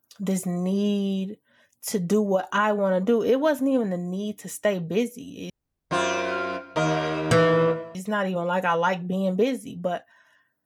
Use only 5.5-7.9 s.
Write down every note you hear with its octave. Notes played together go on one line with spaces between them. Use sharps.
F#2 C4 F4
D#2 A#4 D#5
E3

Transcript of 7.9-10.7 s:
It's not even like I like being busy, but